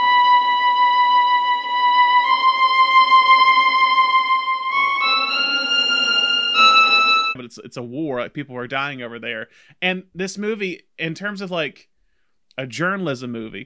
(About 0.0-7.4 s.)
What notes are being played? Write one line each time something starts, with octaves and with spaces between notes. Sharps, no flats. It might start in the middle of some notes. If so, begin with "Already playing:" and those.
Already playing: B5
B5
B5
C6
C#6
E6
F6
E6
E6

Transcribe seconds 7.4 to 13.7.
but it's it's a war. Like people are dying over there. And this movie, in terms of like a journalism movie,